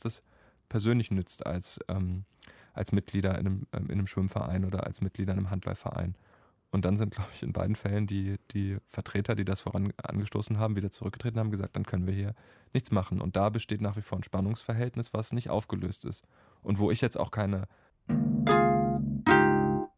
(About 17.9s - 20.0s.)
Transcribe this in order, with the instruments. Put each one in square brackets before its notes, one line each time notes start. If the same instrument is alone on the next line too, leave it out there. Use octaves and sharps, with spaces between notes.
[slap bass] C#2 D#3 A#3
[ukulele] F4 G#4 F5
[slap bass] C#2 G2 [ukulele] D#4 F4 G4